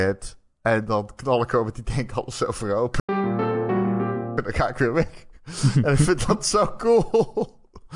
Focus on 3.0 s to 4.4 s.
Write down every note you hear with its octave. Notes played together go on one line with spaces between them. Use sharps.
G3 G4
A#2
C4 A4
A#2
G3 F#4
A#2
C4 G4
A#2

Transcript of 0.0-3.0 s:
hebt. En dan knal ik gewoon met die tank alles over open.